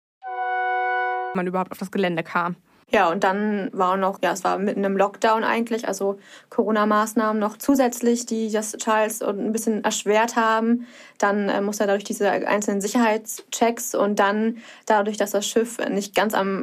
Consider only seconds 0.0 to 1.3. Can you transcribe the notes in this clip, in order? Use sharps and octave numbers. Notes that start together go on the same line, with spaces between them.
F#4 B4 F#5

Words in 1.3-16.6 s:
man überhaupt auf das Gelände kam. Ja, und dann war noch, ja, es war mitten im Lockdown eigentlich, also Corona-Maßnahmen noch zusätzlich, die das Charles ein bisschen erschwert haben. Dann äh, musste er dadurch diese einzelnen Sicherheitschecks und dann dadurch, dass das Schiff nicht ganz am